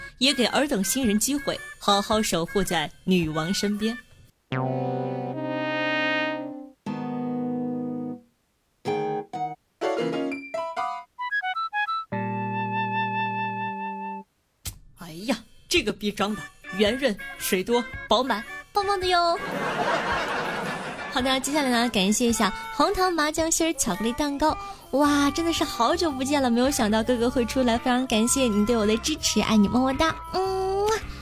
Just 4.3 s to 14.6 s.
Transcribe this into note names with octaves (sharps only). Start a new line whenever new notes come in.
C3 F#3 G3 B3
C4 D4 D#4
G#2 B2 D#3 B3 A5
D2 D#3 G#4 G5
D#3 F#5
E4 F#4 A4 C#5 D5 F5
C#3 E3 A#3 F4
A#3 C#4 D#4 F4
D7
E5 B5
F5 F#5 B5 D6 D#6
B5
G#6
F#5
E6
G#5
E6
A#2 G3 A5